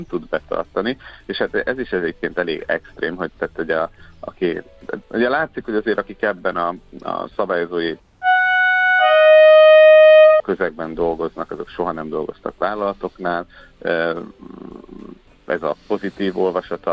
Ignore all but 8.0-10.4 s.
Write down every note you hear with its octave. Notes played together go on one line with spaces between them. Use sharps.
F#5
D#5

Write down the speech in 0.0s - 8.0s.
tud betartani, és hát ez is egyébként elég extrém, hogy tehát ugye a, aki, ugye látszik, hogy azért akik ebben a, a szabályozói